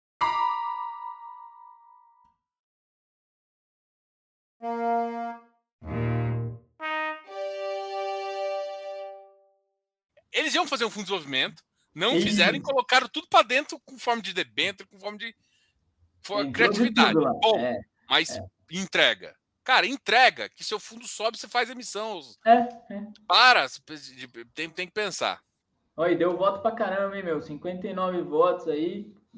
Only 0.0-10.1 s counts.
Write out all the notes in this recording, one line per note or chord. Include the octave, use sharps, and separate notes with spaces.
A#5 B5 D6 C7
A#3
D#2 A#2
D#4
G4 D5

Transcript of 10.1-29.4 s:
Eles iam fazer um fundo de desenvolvimento, não fizeram e colocaram tudo para dentro com forma de debênture, com forma de for... criatividade. Bom, é, mas é. entrega. Cara, entrega, que seu fundo sobe, você faz emissão. É, é. Para, tem, tem que pensar. Oi, deu voto pra caramba, hein, meu? 59 votos aí.